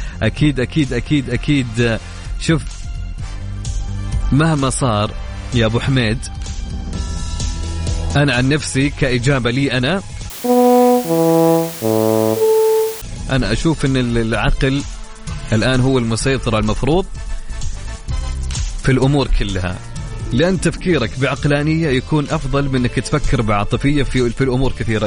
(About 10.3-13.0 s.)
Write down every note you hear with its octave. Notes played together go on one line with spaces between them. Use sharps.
B3
E3
A2
A4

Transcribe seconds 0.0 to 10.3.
أكيد أكيد أكيد أكيد. شوف مهما صار يا أبو حميد أنا عن نفسي كإجابة لي أنا